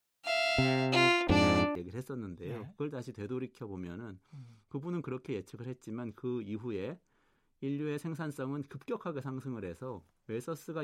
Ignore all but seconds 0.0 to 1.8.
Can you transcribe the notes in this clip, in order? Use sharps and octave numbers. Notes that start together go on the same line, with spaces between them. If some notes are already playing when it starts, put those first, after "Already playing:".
E5 F5
C3
F4
F2 G#2 D4 D5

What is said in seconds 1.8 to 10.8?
얘기를 했었는데요. 예. 그걸 다시 되돌이켜 보면은 음. 그분은 그렇게 예측을 했지만 그 이후에 인류의 생산성은 급격하게 상승을 해서 웰서스가